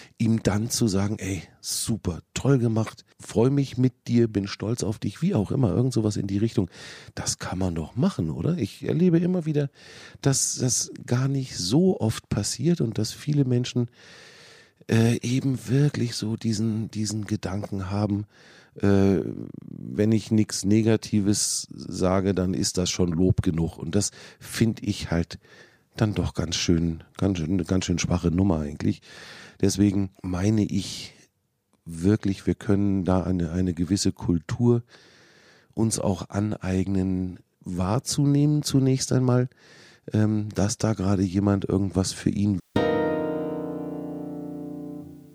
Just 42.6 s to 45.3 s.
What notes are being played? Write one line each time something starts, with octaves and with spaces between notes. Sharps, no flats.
F2 D3 B3 D#4 A#4